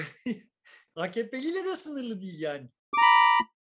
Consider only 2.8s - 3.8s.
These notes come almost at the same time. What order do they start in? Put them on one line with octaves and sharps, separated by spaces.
D6 A#5 B5